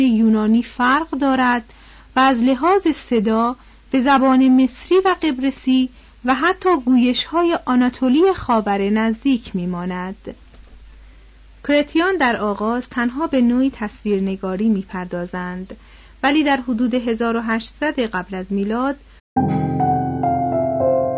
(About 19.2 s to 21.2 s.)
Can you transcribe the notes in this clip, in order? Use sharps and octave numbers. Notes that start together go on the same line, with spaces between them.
F2 C3 D#3 G3 G5
F#5
F5
E5
C5